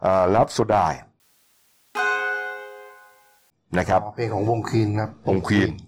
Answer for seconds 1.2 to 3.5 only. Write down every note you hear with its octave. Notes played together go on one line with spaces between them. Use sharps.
G#4 C5 F#5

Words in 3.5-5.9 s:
นะครับ อ๋อเพลงของวงควีนครับ องควีน